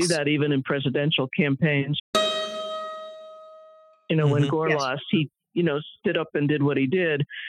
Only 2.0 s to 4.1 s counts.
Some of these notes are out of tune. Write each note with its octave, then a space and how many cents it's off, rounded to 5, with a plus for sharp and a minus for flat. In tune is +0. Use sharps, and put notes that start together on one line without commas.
D#5 +25